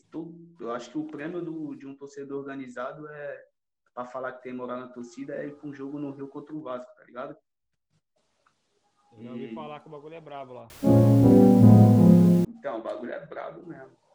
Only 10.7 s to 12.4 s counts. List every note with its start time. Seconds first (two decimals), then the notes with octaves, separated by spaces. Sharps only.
10.83 A#2 F3 G#3 C#4
11.20 A#2 G3 B3
11.59 A2 F3 G#3 B3
11.97 A2 F3 G#3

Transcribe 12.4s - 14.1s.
Então, o bagulho é brabo mesmo.